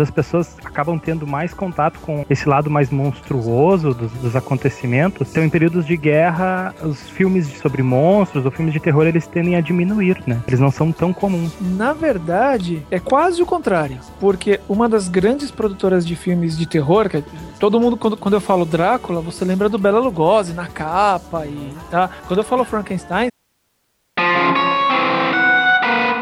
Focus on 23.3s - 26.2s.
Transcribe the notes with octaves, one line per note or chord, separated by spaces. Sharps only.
F3
C#3 F3
C#5
E3 C4
F#5
A#3 B4